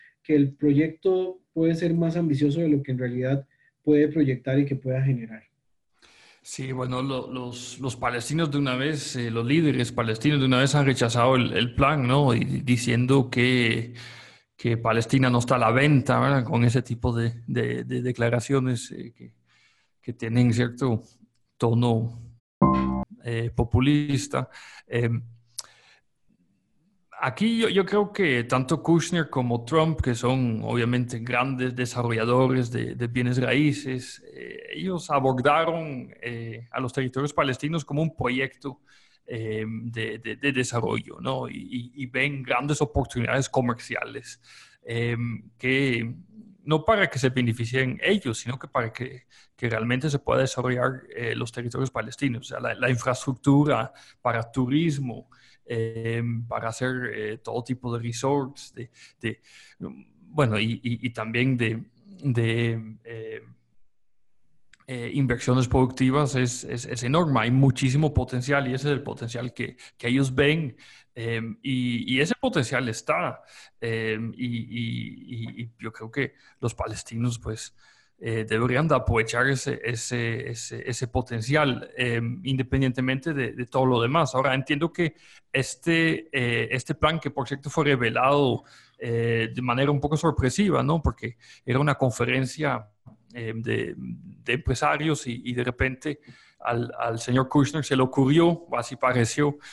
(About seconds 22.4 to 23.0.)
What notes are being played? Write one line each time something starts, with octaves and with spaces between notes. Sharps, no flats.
C2 C6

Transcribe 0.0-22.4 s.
que el proyecto puede ser más ambicioso de lo que en realidad puede proyectar y que pueda generar. Sí, bueno, los, los, palestinos de una vez, eh, los líderes palestinos de una vez han rechazado el, plan, ¿no? Y diciendo que, que, Palestina no está a la venta, ¿verdad? Con ese tipo de, de, declaraciones eh, que, que, tienen cierto tono